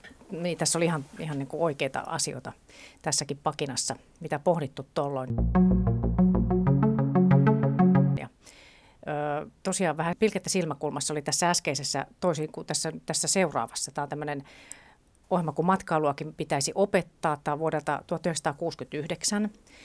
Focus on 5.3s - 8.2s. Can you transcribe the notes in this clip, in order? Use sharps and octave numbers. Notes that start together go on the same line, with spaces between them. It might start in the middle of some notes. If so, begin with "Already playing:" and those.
Already playing: A#2
A#1
F#3
A#1
A#2
A#1
F#3
A#1
F#3
C#3
A3
C#3
F#3
C#3
A3
C#3
F#3
C#3